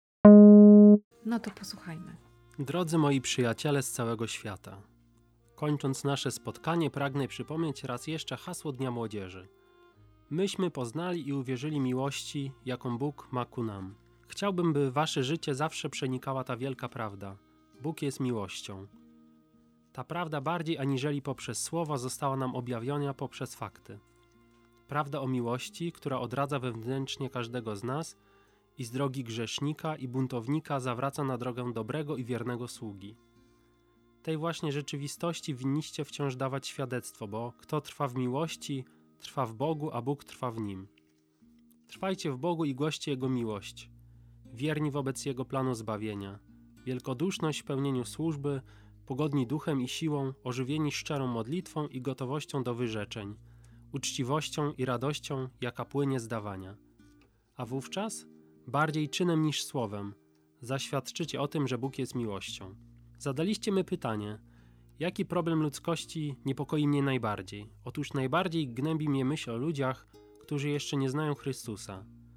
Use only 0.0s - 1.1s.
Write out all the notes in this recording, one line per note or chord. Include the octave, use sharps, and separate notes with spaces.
G#3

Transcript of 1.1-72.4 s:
No to posłuchajmy. Drodzy moi przyjaciele z całego świata, kończąc nasze spotkanie, pragnę przypomnieć raz jeszcze hasło Dnia Młodzieży. Myśmy poznali i uwierzyli miłości, jaką Bóg ma ku nam. Chciałbym, by wasze życie zawsze przenikała ta wielka prawda. Bóg jest miłością. Ta prawda bardziej aniżeli poprzez słowa została nam objawiona poprzez fakty. Prawda o miłości, która odradza wewnętrznie każdego z nas i z drogi grzesznika i buntownika zawraca na drogę dobrego i wiernego sługi. Tej właśnie rzeczywistości winniście wciąż dawać świadectwo, bo kto trwa w miłości, trwa w Bogu, a Bóg trwa w nim. Trwajcie w Bogu i głoście Jego miłość, wierni wobec Jego planu zbawienia, wielkoduszność w pełnieniu służby, pogodni duchem i siłą, ożywieni szczerą modlitwą i gotowością do wyrzeczeń, uczciwością i radością, jaka płynie z dawania. A wówczas, bardziej czynem niż słowem, zaświadczycie o tym, że Bóg jest miłością. Zadaliście mi pytanie, jaki problem ludzkości niepokoi mnie najbardziej? Otóż najbardziej gnębi mnie myśl o ludziach, którzy jeszcze nie znają Chrystusa,